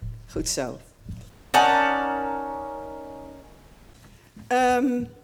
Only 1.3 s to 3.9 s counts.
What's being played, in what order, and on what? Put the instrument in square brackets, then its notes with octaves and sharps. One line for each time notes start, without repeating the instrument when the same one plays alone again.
[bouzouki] C#4 A#4 D5 [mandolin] D#4 F#5 A5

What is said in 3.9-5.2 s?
Ehm,